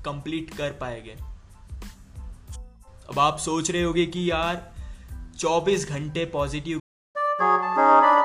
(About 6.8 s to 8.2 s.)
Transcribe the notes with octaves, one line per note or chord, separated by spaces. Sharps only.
D5
F#3 G#4 C#5
A5
C#4 D#4 G#4
D4 D5 B5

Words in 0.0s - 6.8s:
कंप्लीट कर पाएँगे। अब आप सोच रहे होगे कि यार 24 घंटे पॉजिटिव